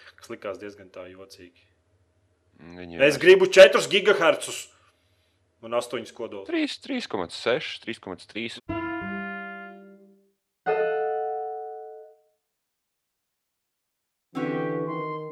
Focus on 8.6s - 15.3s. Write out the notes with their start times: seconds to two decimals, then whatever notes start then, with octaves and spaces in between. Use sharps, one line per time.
8.69 E4 F4
9.01 G3
10.66 A4 D#5 F5 F#5
14.35 D3 E3 C4 C#4 F#4 G4
14.87 D#3 C6